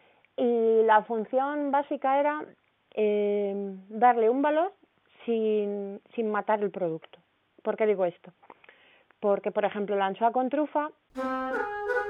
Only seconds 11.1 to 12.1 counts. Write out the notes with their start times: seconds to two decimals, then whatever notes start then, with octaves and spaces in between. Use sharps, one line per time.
11.16 C4
11.52 B4
11.56 G#4
11.87 B4
11.95 G#4